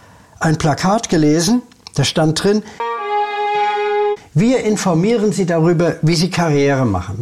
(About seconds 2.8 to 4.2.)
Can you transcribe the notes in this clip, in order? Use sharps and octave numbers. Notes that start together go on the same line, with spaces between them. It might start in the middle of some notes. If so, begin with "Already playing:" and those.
Already playing: A#3 A#4
G#4
G#3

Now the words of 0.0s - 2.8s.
ein Plakat gelesen, da stand drin,